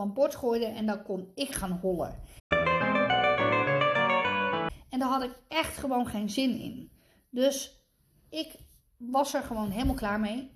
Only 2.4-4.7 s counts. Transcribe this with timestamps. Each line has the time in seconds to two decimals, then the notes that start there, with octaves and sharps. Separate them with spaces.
2.52 E2 D5
2.66 C5
2.80 B2 G#3 C4 C5
2.95 D5
3.09 B1 F#5
3.24 D5
3.38 A2 F#3 B3 D4 C#5
3.52 C5
3.67 C#3 C#5
3.81 D5
3.95 F#3 A#3 D5
4.10 C#5
4.24 G2 B4
4.53 E3 A3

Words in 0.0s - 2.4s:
mijn bord gooiden en dan kon ik gaan hollen.